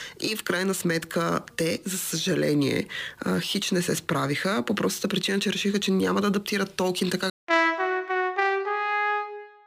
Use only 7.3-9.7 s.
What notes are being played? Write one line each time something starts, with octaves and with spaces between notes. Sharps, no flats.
E4
F#4
F#4
G4
G#4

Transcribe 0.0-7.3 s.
и в крайна сметка те, за съжаление, хич не се справиха по простата причина, че решиха, че няма да адаптират Толкин така,